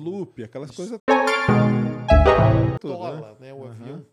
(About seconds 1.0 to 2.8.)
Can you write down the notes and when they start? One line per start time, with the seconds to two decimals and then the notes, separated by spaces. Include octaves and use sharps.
1.08 C4 A4 C#5 G#5 A#5
1.27 C6 C#6 F6 A6 D7
1.48 B2 D#3 G#3
2.08 G#1 D2 E5 G#5
2.26 G4 G#4 B4 D#5 A#5 C#6
2.38 A2 C3 E3